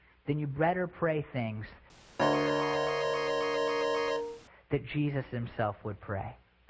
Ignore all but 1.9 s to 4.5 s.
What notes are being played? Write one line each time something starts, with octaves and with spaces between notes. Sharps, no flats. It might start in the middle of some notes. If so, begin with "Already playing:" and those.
D2 A#4 C#5 D#5 C6